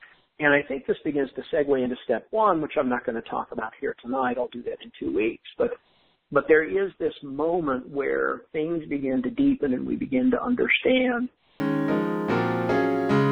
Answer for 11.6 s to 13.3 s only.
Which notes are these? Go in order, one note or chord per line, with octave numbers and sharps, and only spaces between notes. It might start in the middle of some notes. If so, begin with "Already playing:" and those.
Already playing: D#3 G#3 C#4
F3 G#3 D#4 A#4
A#2 F3 C4 F#4 A#4
F#3 C#4 F4 G#4
C#3 G#3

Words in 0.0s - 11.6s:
And I think this begins to segue into step one, which I'm not going to talk about here tonight. I'll do that in two weeks. But, but there is this moment where things begin to deepen and we begin to understand.